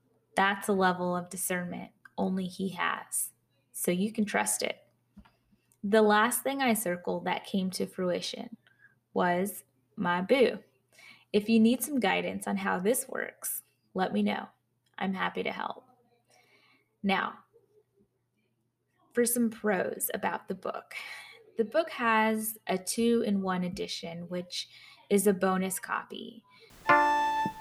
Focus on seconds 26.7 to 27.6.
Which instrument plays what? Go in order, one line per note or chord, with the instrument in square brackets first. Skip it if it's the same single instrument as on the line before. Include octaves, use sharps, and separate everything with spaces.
[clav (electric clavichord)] D4 F4 [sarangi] A5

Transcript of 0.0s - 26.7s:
that's a level of discernment only he has. So you can trust it. The last thing I circled that came to fruition was my boo. If you need some guidance on how this works, let me know. I'm happy to help. Now, for some pros about the book. The book has a two in one edition, which is a bonus copy.